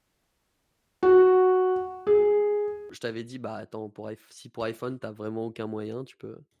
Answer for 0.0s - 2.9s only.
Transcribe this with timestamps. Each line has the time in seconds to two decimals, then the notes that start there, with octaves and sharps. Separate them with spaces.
1.03 F#4
2.07 G#4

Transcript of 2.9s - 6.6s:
je t'avais dit, bah attends, pour si pour iPhone, t'as vraiment aucun moyen, tu peux.